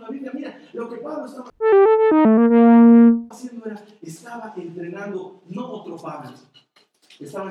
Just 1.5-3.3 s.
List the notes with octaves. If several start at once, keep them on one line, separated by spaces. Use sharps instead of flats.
A4
G4
A4
A4
D#4
A3
A#3
A#3